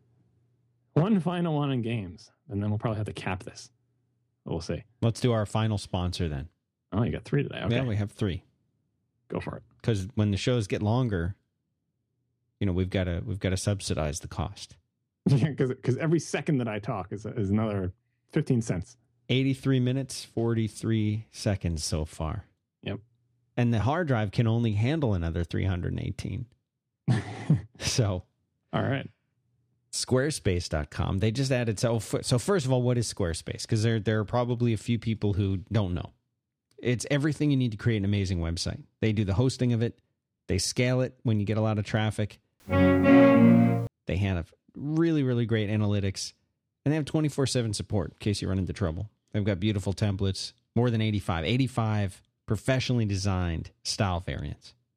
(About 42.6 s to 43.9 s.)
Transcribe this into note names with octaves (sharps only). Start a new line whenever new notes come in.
F#2 C#3 F#3 C#4
B2 F#3 A#3 C#4
A#2 F3 A#3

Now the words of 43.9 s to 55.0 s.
They have really really great analytics, and they have twenty four seven support in case you run into trouble. They've got beautiful templates, more than 85, 85 professionally designed style variants